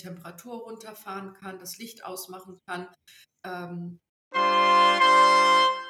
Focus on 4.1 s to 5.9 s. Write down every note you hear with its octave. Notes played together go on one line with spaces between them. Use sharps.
G3 D4 F4 C5 C6
G3 D4 F4 C5 C6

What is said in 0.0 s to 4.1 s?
Temperatur runterfahren kann, das Licht ausmachen kann, ähm,